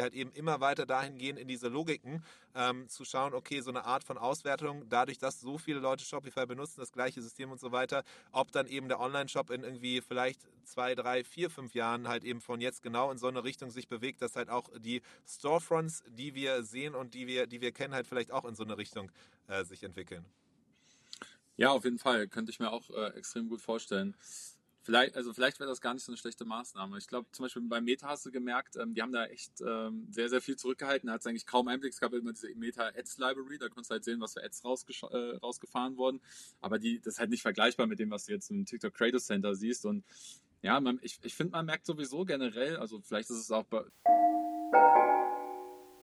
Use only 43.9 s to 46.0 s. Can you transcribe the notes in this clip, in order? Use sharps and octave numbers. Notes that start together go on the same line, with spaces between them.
D#4 F5
D4 F4 B4 D#5 G5 A#5
F#4 D#5 G#5